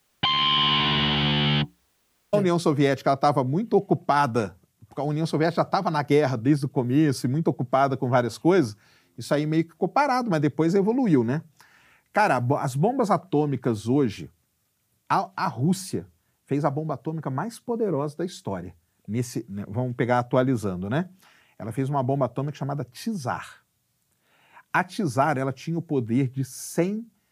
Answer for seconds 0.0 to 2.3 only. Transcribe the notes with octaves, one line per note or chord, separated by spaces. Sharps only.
D2 C6